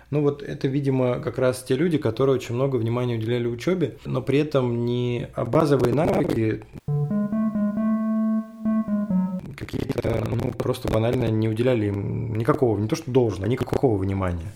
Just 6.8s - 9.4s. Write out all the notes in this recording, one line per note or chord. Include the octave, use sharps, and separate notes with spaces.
D3
G#3
A3
G#3
A3
A3
G#3
F#3